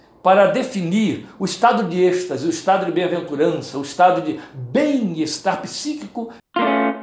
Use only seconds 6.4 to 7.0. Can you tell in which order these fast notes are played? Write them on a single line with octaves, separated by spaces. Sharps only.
F4 A#3 D4 A3 C#4